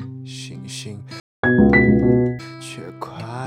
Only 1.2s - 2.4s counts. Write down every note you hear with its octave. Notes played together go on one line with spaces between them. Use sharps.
B2 G#6
C#2
B2 B6
C#2
B2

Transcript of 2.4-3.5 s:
却快